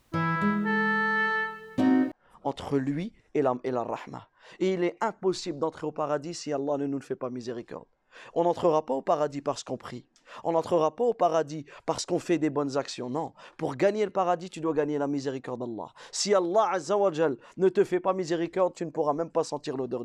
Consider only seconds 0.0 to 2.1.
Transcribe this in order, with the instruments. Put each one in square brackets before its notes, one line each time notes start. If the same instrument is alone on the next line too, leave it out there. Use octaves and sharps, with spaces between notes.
[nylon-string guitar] E3 [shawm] E4
[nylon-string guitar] G#3
[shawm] A4
[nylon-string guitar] C4 D#4 F#4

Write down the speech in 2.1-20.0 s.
Entre lui et la, et rahma. Et il est impossible d'entrer au paradis si Allah ne nous le fait pas miséricorde. On n'entrera pas au paradis parce qu'on prie. On n'entrera pas au paradis parce qu'on fait des bonnes actions. Non. Pour gagner le paradis, tu dois gagner la miséricorde d'Allah. Si Allah Azzawajal ne te fait pas miséricorde, tu ne pourras même pas sentir l'odeur